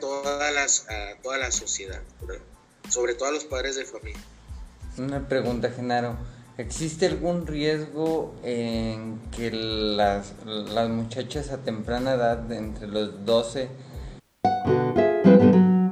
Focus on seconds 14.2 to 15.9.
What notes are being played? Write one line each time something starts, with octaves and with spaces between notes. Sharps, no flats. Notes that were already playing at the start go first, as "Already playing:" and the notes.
F#5
B2 D3 F#4
F4 G#4 E5
F3 G3 G#3 C4 E4 B4
B2 D3 G3 A3 B3
F#3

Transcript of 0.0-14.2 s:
todas las, a toda la sociedad, sobre todo a los padres de familia. Una pregunta, Genaro. ¿Existe algún riesgo en que las, las muchachas a temprana edad, entre los 12